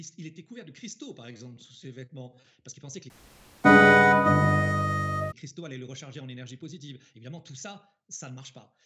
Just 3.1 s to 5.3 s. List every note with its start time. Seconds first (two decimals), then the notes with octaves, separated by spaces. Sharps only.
3.65 G2 C#3 B4 D#5 F#5
4.26 G1 D#5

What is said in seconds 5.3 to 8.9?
cristaux allaient le recharger en énergie positive. Évidemment, tout ça, ça ne marche pas.